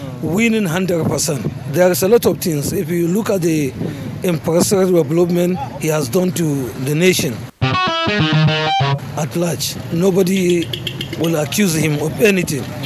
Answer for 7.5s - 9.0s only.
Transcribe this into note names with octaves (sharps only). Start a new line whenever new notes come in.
C3
F#4
E4
G#3
D#3
D#3
D#3
G5
C#3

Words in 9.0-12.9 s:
at large, nobody will accuse him of anything,